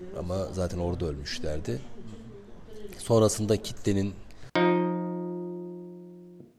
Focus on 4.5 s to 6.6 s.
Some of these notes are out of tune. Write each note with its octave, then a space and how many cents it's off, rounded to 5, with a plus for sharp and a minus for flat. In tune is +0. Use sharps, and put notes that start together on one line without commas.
F3 +20 D#4 +0